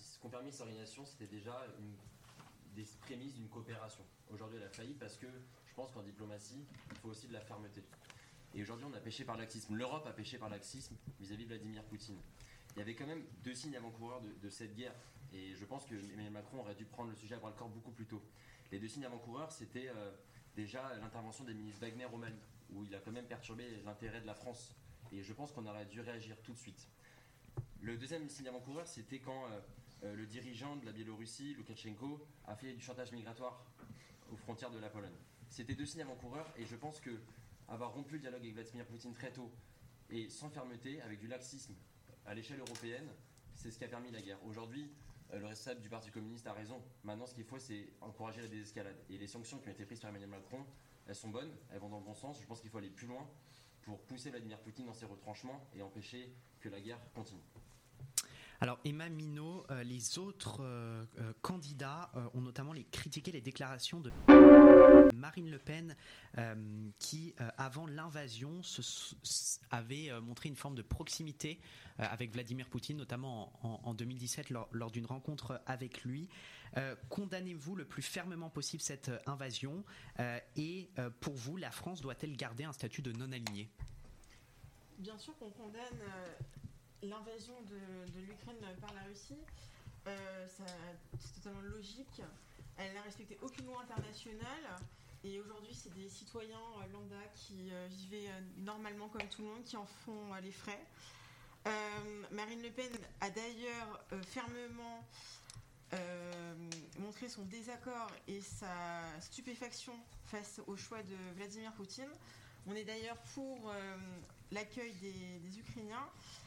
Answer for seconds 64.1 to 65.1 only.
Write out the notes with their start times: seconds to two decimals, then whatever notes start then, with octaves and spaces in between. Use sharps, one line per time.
64.28 C#4 D4 F#4 C5 D5